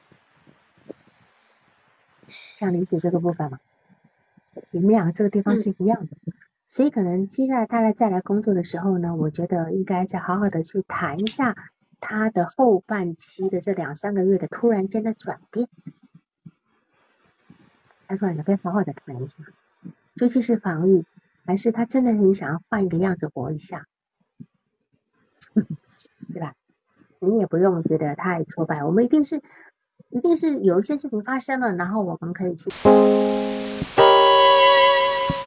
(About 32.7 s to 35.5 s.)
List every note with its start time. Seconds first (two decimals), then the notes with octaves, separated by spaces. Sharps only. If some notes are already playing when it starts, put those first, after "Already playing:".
32.85 G#3 C4 G#4
33.98 G4 A#4 C#5 D#5 B5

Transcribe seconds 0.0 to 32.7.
这样理解这个部分吗？你们两个这个地方是一样的，所以可能接下来他来再来工作的时候呢，我觉得应该再好好的去谈一下他的后半期的这两三个月的突然间的转变。他说你可以好好的谈一下，究竟是防御，还是他真的很想要换一个样子活一下，对吧？你也不用觉得太挫败，我们一定是。一定是有一些事情发生了，然后我们可以去。